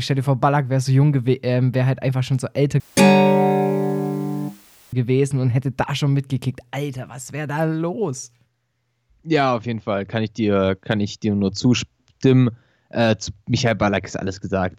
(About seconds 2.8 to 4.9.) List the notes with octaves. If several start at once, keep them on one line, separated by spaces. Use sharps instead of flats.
D3 G3 C#5 F#5 G#5 A#5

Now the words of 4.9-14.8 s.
gewesen und hätte da schon mitgekickt. Alter, was wäre da los? Ja, auf jeden Fall kann ich dir, kann ich dir nur zustimmen. Äh, zu Michael Ballack ist alles gesagt.